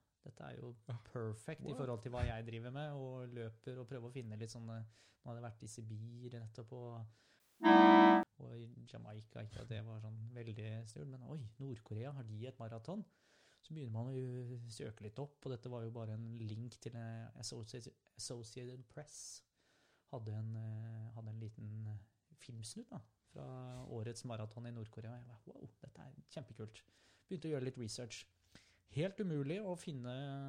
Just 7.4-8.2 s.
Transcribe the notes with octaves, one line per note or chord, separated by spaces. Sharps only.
G3 A3 B3 D#4 E4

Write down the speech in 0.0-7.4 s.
Dette er jo perfect i forhold til hva jeg driver med, og løper og prøver å finne litt sånne Nå hadde jeg vært i Sibir nettopp, og,